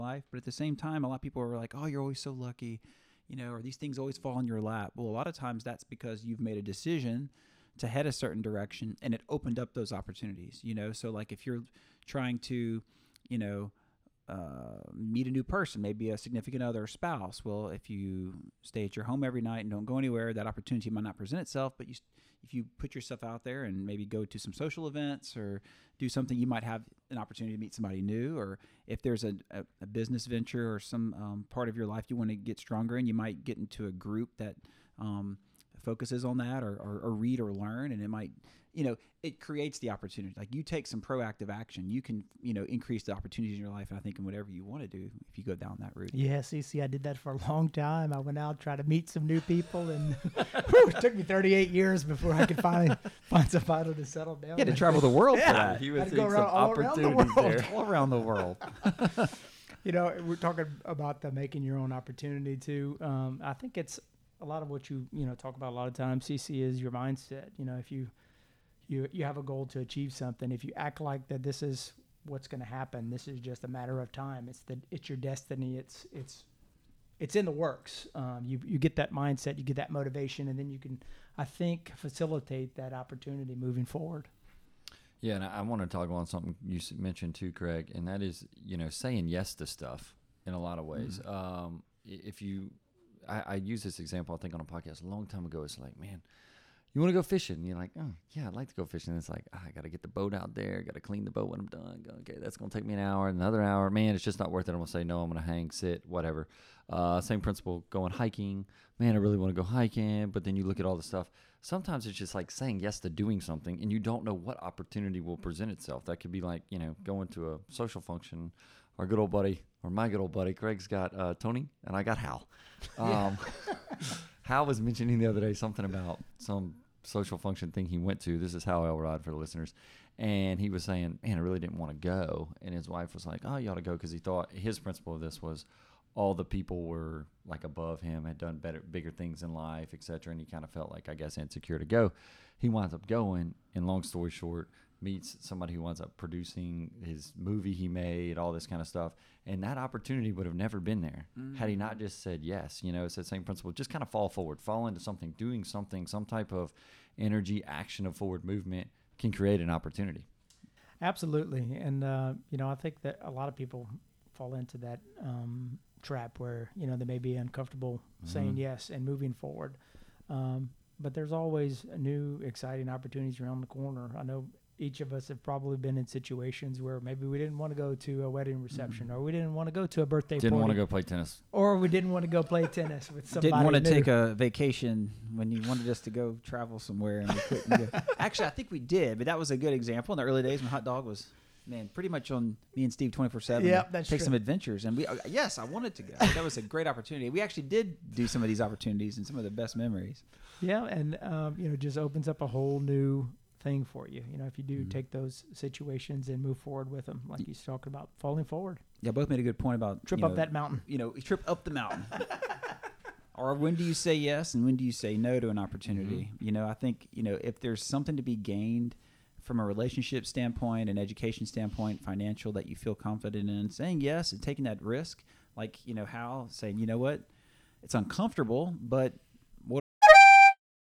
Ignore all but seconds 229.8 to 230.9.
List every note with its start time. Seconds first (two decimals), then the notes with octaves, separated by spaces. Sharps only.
230.02 G#5
230.08 D#5
230.13 G5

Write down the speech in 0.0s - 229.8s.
life. But at the same time, a lot of people are like, "Oh, you're always so lucky," you know, or these things always fall in your lap. Well, a lot of times that's because you've made a decision to head a certain direction and it opened up those opportunities, you know? So like if you're trying to, you know, uh, meet a new person, maybe a significant other spouse. Well, if you stay at your home every night and don't go anywhere, that opportunity might not present itself. But you, if you put yourself out there and maybe go to some social events or do something, you might have an opportunity to meet somebody new. Or if there's a, a, a business venture or some um, part of your life you want to get stronger in, you might get into a group that um, focuses on that or, or, or read or learn and it might you know it creates the opportunity like you take some proactive action you can you know increase the opportunities in your life and i think in whatever you want to do if you go down that route Yeah, see, see, I did that for a long time. I went out, tried to meet some new people, and whew, it took me 38 years before I could finally find somebody to settle down. you had to travel the world for Yeah. that he was I'd go seeing some around- all around the opportunities world. there. all around the world You know, we're talking about the making your own opportunity too. Um, I think it's a lot of what you you know talk about a lot of times. CC is your mindset. You know, if you you you have a goal to achieve something, if you act like that this is what's going to happen, this is just a matter of time. It's the it's your destiny. It's it's it's in the works. Um, you you get that mindset, you get that motivation, and then you can, I think, facilitate that opportunity moving forward. Yeah, and I, I want to talk on something you mentioned too, Craig, and that is you know saying yes to stuff in a lot of ways. Um, if you, I, I used this example I think on a podcast a long time ago. It's like, man, you want to go fishing? And you're like, oh yeah, I'd like to go fishing. It's like, ah, I got to get the boat out there, got to clean the boat when I'm done. Okay, that's gonna take me an hour, another hour. Man, it's just not worth it. I'm gonna say no. I'm gonna hang, sit, whatever. Uh, same principle. Going hiking. Man, I really want to go hiking, but then you look at all the stuff. Sometimes it's just like saying yes to doing something, and you don't know what opportunity will present itself. That could be like you know going to a social function. Our good old buddy, or my good old buddy, Craig's got uh, Tony, and I got Hal. Um, Hal was mentioning the other day something about some social function thing he went to. This is Hal Elrod for the listeners. And he was saying, man, I really didn't want to go. And his wife was like, oh, you ought to go because he thought his principle of this was all the people were like above him, had done better, bigger things in life, etc. And he kind of felt like, I guess, insecure to go. He winds up going. And long story short, meets somebody who winds up producing his movie he made, all this kind of stuff. And that opportunity would have never been there had he not just said yes. You know, it's that same principle. Just kind of fall forward, fall into something, doing something, some type of energy, action of forward movement can create an opportunity. Absolutely, and uh, you know, I think that a lot of people fall into that um, trap where you know they may be uncomfortable saying yes and moving forward. Um, but there's always new, exciting opportunities around the corner. I know each of us have probably been in situations where maybe we didn't want to go to a wedding reception, or we didn't want to go to a birthday party. Didn't party, want to go play tennis. or we didn't want to go play tennis with somebody. Didn't want to new. take a vacation when you wanted us to go travel somewhere and we couldn't go. Actually, I think we did, but that was a good example in the early days when Hot Dog was, man, pretty much on me and Steve 24 7. Yep, that's Take true. some adventures. And we, uh, yes, I wanted to go. That was a great opportunity. We actually did do some of these opportunities and some of the best memories. Yeah, and um, you know, just opens up a whole new thing for you. You know, if you do take those situations and move forward with them, like he's talking about, falling forward, Yeah, both made a good point about trip up know, that mountain. you know, trip up the mountain. or when do you say yes and when do you say no to an opportunity? You know, I think, you know, if there's something to be gained from a relationship standpoint, an education standpoint, financial that you feel confident in, saying yes and taking that risk, like, you know, how saying, you know what, it's uncomfortable, but what